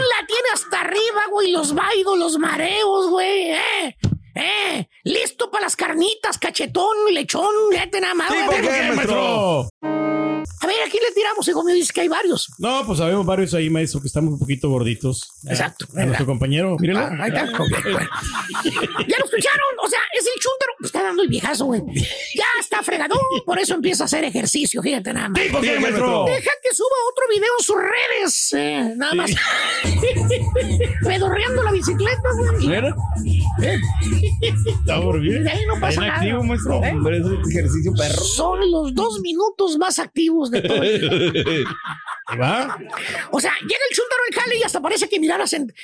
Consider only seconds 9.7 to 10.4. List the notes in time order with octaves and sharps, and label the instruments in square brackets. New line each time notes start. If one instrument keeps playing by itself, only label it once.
[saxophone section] D3 G#3 D#4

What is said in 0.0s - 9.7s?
la tiene hasta arriba, güey. Los vaidos, los mareos, güey. Eh, eh. Listo para las carnitas, cachetón, lechón. Fíjate nada más. Sí, güey. ¿por qué, maestro?